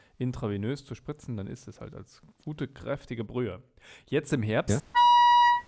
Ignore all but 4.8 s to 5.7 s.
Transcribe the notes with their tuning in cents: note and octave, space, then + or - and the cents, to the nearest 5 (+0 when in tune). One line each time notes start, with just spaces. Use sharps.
B5 -45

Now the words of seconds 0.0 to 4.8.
intravenös zu spritzen, dann ist es halt als gute, kräftige Brühe. Jetzt im Herbst Ja?